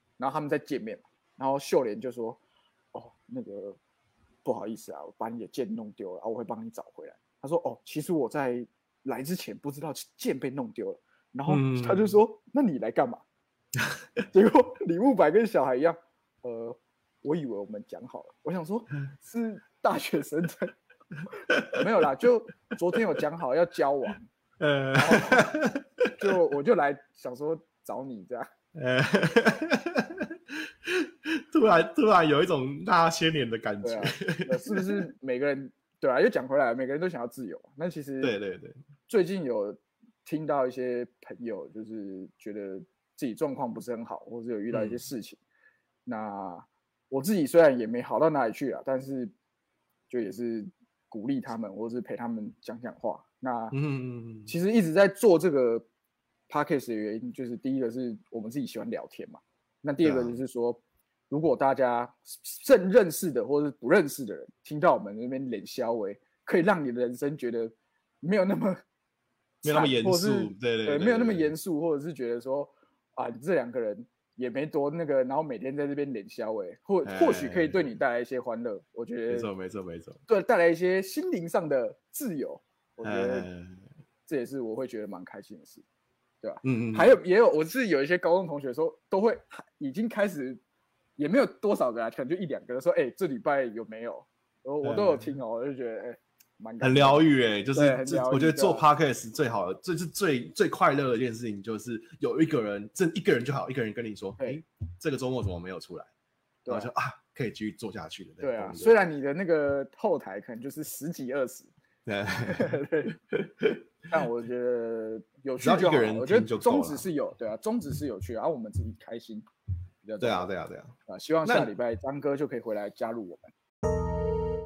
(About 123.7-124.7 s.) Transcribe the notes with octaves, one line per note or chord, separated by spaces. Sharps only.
B1 E2 A4 A#4 D#5 A#5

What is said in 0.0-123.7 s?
然后他们在见面嘛，然后秀莲就说：“哦，那个不好意思啊，我把你的剑弄丢了，啊，我会帮你找回来。”他说：“哦，其实我在来之前不知道剑被弄丢了。”然后嗯他就说：“那你来干嘛？”结果李慕白跟小孩一样，呃，我以为我们讲好了，我想说是大学生在。没有啦，就昨天有讲好要交往，呃就我就来想说找你这样。呃，突然突然有一种大牵连的感觉是不是每个人 对啊？又讲回来，每个人都想要自由。那其实 对对对，最近有听到一些朋友，就是觉得自己状况不是很好，或者有遇到一些事情。那我自己虽然也没好到哪里去啊，但是就也是鼓励他们，或者是陪他们讲讲话。那嗯其实一直在做这个 podcast 的原因，就是第一个是我们自己喜欢聊天嘛，那第二个就是说，如果大家正认识的或者是不认识的人听到我们那边脸消微，可以让你的人生觉得没有那么没有那么严肃对对对没有那么严肃，或者是觉得说啊，你这两个人也没多那个，然后每天在这边脸消微，或哎或许可以对你带来一些欢乐，我觉得没错没错没错，对带来一些心灵上的自由，我觉得。呃这也是我会觉得蛮开心的事，对吧？嗯嗯，还有也有，我是有一些高中同学说都会已经开始，也没有多少个啊，可能就一两个说，哎、这礼拜有没有？我我都有听哦，我就觉得哎，蛮、感很动疗愈哎，就是我觉得做对。啊 podcast 最好的，最是最最快乐的一件事情，就是有一个人，这一个人就好，一个人跟你说，对。哎，这个周末怎么没有出来？然后就啊，可以继续做下去的。对啊，对虽然你的那个后台可能就是十几二十，对，但我觉得有趣只要就好一个人我觉得宗旨是有，对啊，宗旨是有趣的，然后我们自己开心对啊，要对啊，对啊。啊。希望下礼拜张哥就可以回来加入我们。